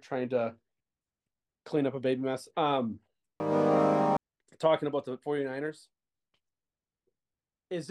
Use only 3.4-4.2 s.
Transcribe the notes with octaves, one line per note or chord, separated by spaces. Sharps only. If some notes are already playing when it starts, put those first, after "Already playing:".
Already playing: G#2 D#3 G3 A#3
B3
C4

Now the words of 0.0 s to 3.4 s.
trying to clean up a baby mess. Um,